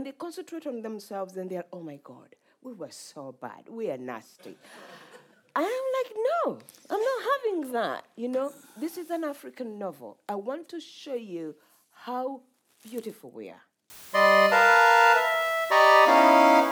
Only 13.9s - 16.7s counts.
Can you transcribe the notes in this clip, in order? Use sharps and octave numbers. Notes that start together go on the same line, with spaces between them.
G3 D5 D#5 C6
A#4 B4 F5 A5 A#5
E5
G4 D5 D#5 A#5 B5 C#6
B3 C#4 D#4 E4 F5